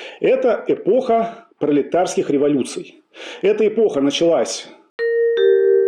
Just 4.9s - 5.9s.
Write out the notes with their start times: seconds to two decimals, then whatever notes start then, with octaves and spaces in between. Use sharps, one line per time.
4.99 A#4
5.37 G4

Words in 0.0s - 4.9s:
Это эпоха пролетарских революций. Эта эпоха началась